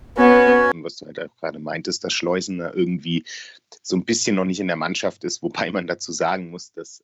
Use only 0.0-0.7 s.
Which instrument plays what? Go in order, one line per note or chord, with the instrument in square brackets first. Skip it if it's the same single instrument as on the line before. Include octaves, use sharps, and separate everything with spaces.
[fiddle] B3 [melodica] C#4 F#4 C#5